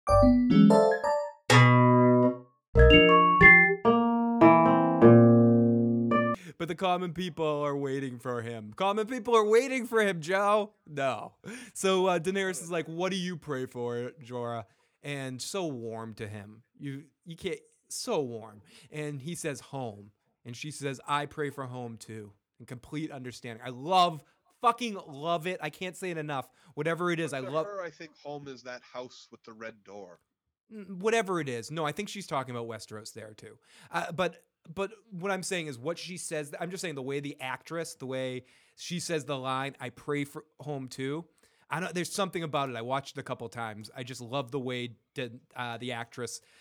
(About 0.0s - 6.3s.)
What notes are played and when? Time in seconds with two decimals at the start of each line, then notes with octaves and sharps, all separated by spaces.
0.07 G1 D5 G5 D6
0.22 B3
0.50 E3 F#3 G#3 C#4
0.70 A4 C5 D5 E5 F5 A5
0.91 G#6
1.04 D5 A5 A#5
1.50 B2
2.75 B1 A#4 D#5 G#6
2.90 F3 D4 C#7 F7
3.09 C#6
3.41 F3 G4 A6 C7
3.85 A#3
4.41 E3
4.65 C4
5.02 A#2
6.11 D5